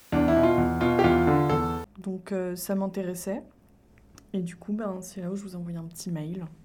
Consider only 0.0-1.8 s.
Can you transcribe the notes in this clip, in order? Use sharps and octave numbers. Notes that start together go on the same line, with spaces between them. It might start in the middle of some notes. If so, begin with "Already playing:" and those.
E2 D4
E4
B2
F4
E2
B2 F4
G4
E2 F4
D3
E2 A4